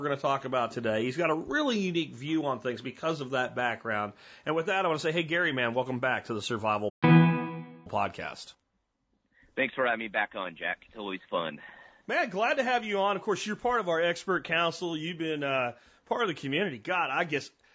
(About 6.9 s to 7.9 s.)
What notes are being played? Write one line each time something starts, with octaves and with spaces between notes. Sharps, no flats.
E3 B3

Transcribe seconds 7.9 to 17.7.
Podcast. Thanks for having me back on, Jack. It's always fun. Man, glad to have you on. Of course, you're part of our expert council. You've been uh, part of the community. God, I guess